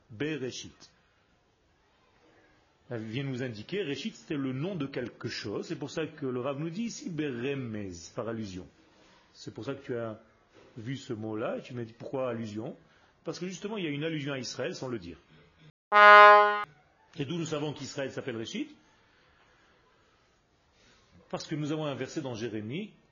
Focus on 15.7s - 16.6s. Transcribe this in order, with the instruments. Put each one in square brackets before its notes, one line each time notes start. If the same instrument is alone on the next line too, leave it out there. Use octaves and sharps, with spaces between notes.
[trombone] G#3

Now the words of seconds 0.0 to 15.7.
Bereshit. Elle vient nous indiquer, Reshit c'était le nom de quelque chose. C'est pour ça que le Rav nous dit ici Beremez, par allusion. C'est pour ça que tu as vu ce mot-là et tu m'as dit pourquoi allusion? Parce que justement il y a une allusion à Israël sans le dire.